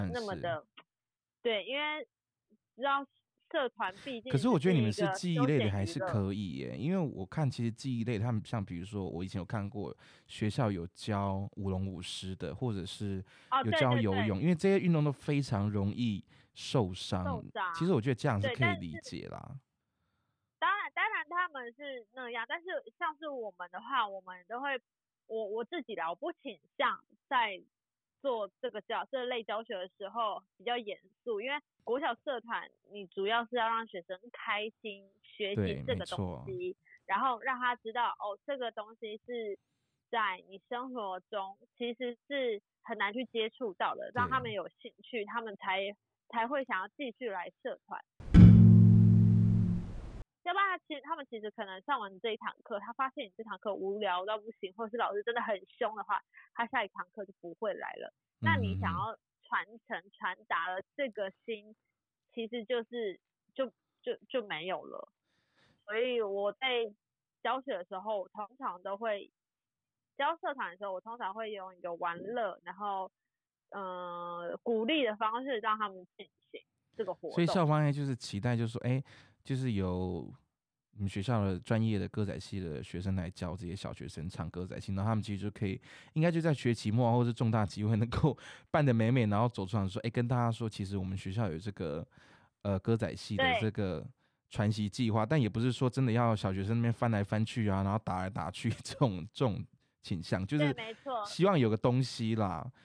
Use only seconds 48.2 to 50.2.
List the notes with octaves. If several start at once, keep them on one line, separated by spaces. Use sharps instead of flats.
A2 F3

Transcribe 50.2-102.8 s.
要不然，其实他们其实可能上完这一堂课，他发现你这堂课无聊到不行，或者是老师真的很凶的话，他下一堂课就不会来了。那你想嗯要传承、传达了这个心，其实就是就就就没有了。所以我在教学的时候，我通常都会教社团的时候，我通常会用一个玩乐，然后呃鼓励的方式让他们进行这个活动。所以校方呢就是期待，就是说，哎、就是有你们学校的专业的歌仔戏的学生来教这些小学生唱歌仔戏，然后他们其实就可以，应该就在学期末啊或者是重大机会能够办得美美，然后走出来说，哎、跟大家说，其实我们学校有这个呃歌仔戏的这个。传习计划，但也不是说真的要小学生那边翻来翻去啊，然后打来打去这种这种倾向，就是，没错，希望有个东西啦。